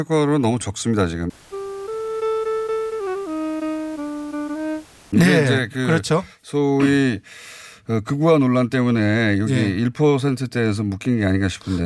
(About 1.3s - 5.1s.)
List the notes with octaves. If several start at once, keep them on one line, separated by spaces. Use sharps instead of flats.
G4
A4
A4
A4
A4
A4
G4
F#4
G4
D#4
D#4
D4
D4
D4
D#4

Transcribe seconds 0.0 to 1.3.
효과로는 너무 적습니다 지금.